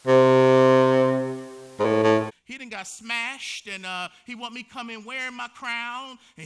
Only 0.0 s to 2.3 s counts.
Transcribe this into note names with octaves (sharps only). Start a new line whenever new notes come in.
C3
G#2
A2
A2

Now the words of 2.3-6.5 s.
He done got smashed, and uh, he want me come in wearing my crown, and